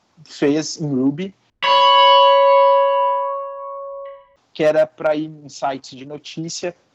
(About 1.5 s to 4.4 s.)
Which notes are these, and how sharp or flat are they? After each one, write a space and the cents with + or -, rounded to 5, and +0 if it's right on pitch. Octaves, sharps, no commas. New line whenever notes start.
C#5 +0 B5 +0